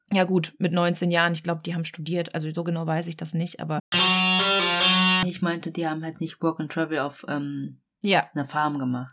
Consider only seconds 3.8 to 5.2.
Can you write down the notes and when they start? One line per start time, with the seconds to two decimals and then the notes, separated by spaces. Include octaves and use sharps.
3.94 F3
3.99 F#3
4.39 G3
4.59 F3
4.80 F#3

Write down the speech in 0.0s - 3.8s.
Ja gut, mit 19 Jahren, ich glaube, die haben studiert, also so genau weiß ich das nicht, aber.